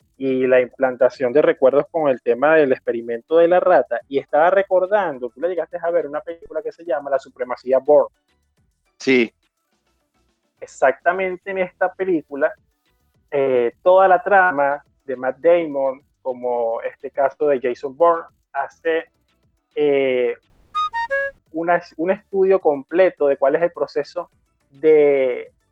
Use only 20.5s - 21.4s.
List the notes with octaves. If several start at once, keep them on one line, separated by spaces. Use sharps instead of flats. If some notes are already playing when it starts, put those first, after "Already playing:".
D#6
A#5
C#5